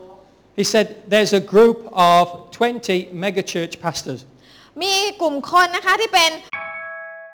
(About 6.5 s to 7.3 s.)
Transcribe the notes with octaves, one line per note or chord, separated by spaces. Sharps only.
E5 G#5 C#6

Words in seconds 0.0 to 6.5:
He said there's a group of 20 megachurch pastors. มีกลุ่มคนนะคะที่เป็น